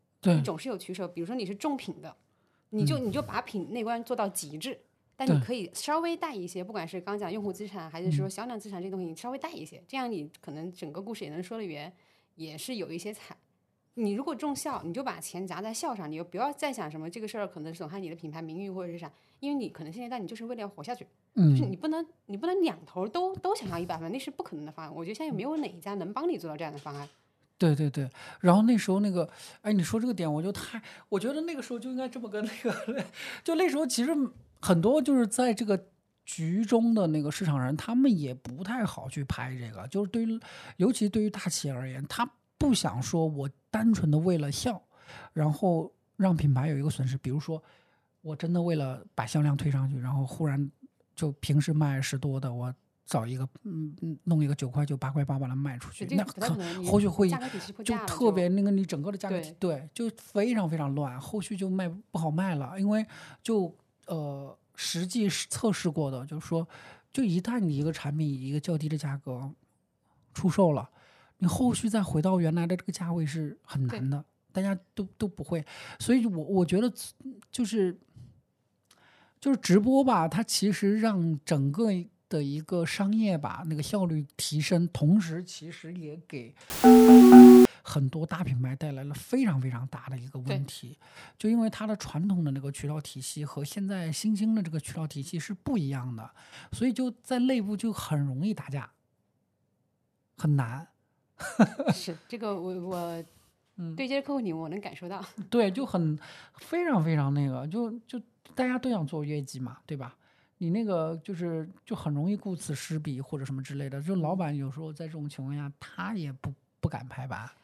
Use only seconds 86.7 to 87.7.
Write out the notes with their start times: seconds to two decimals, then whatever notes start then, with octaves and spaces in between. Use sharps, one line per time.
86.84 B3 A4
87.08 B3
87.21 F#4
87.32 B3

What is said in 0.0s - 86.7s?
对你总是有取舍。比如说你是重品的，你就、你就把品内观做到极致，但你可以稍微带一些，不管是刚讲用户资产还是说销量资产这东西，你稍微带一些，这样你可能整个故事也能说得圆，也是有一些彩。你如果重效，你就把钱砸在效上，你就不要再想什么这个事儿可能损害你的品牌名誉或者是啥，因为你可能现阶段你就是为了要活下去，就是嗯你不能你不能两头都都想要一百分，那是不可能的方案。我觉得现在没有哪一家能帮你做到这样的方案。对对对。然后那时候那个，哎，你说这个点，我就太，我觉得那个时候就应该这么跟那个，就那时候其实很多就是在这个。局中的那个市场人，他们也不太好去拍这个，就是对于，尤其对于大企业而言，他不想说我单纯的为了笑，然后让品牌有一个损失。比如说，我真的为了把销量推上去，然后忽然就平时卖十多的，我找一个嗯嗯弄一个九块九八块八把它卖出去，那可后续会就，特别那个你整个的价格对对就非常非常乱，后续就卖不好卖了，因为就呃实际是测试过的，就是说，就一旦你一个产品以一个较低的价格出售了，你后续再回到原来的这个价位是很难的，大家都都不会，所以我我觉得就是就是直播吧，它其实让整个的一个商业吧那个效率提升，同时其实也给